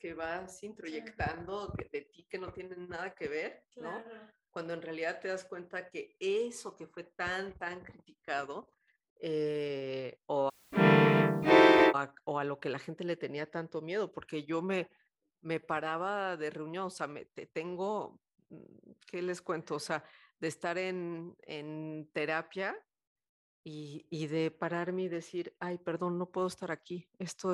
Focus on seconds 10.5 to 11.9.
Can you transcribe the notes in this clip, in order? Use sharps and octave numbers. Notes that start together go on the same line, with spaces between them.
D3 E3 G3 A3 A#3
D#4 E4 F#4 G4 A4 C5